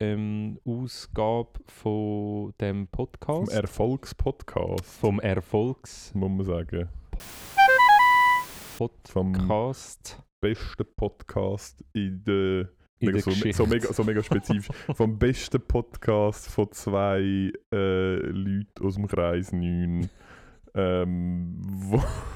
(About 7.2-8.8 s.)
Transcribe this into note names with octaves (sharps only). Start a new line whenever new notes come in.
G5
C5
B5
G#5
B5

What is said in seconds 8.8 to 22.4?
Vom besten Podcast in der. in der so, so, mega, so mega spezifisch. Vom besten Podcast von zwei äh, Leuten aus dem Kreis 9. Ähm, wo,